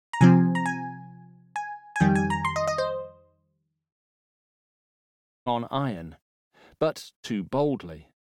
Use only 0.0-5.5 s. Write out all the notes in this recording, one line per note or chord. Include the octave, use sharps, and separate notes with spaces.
A#5
C3 F3 C4 G#5
A#5
G#5
G#5
G#5
F2 D#3 G3 G5
G#5
A#5
C6
D#5
D#5
C5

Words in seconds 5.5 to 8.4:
on iron, but too boldly